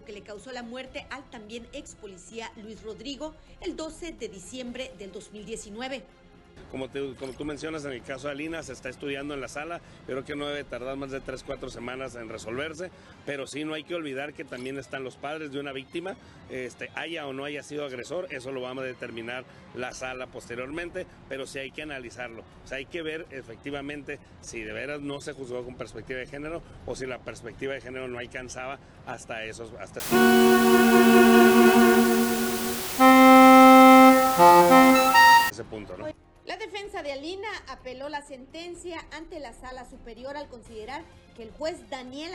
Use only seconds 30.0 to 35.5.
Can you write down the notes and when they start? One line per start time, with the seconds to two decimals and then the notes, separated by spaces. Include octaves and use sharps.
30.10 A#3 F#4
32.99 C4
34.38 F3
34.70 C4
34.94 E6
35.14 A#5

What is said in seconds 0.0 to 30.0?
que le causó la muerte al también ex policía Luis Rodrigo el 12 de diciembre del 2019. Como, como tú mencionas, en el caso de Alina se está estudiando en la sala, creo que no debe tardar más de 3, 4 semanas en resolverse, pero sí no hay que olvidar que también están los padres de una víctima, este, haya o no haya sido agresor, eso lo vamos a determinar la sala posteriormente, pero sí hay que analizarlo, o sea, hay que ver efectivamente si de veras no se juzgó con perspectiva de género o si la perspectiva de género no alcanzaba hasta, esos, hasta